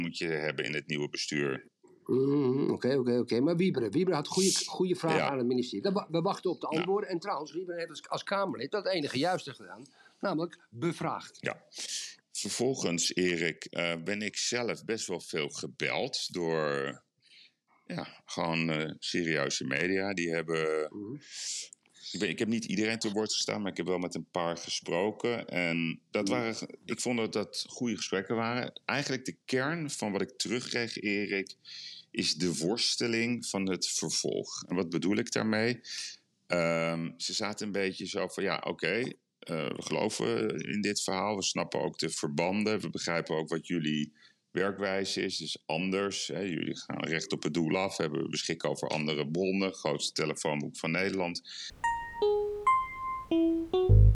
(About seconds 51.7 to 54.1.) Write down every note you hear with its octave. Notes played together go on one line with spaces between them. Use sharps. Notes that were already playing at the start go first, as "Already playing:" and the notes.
A#5
G#4
C6
E4
F#4
G#1